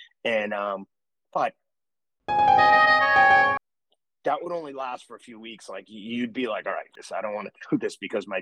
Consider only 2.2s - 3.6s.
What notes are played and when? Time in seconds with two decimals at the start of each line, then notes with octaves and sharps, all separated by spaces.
2.28 G#5
2.39 G#5
2.48 G5
2.58 D#5 G#5
2.72 D#5
2.87 D#5
3.01 C#5
3.16 G5
3.30 G5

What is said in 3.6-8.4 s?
that would only last for a few weeks. Like you'd be like, all right, this I don't want to do this because my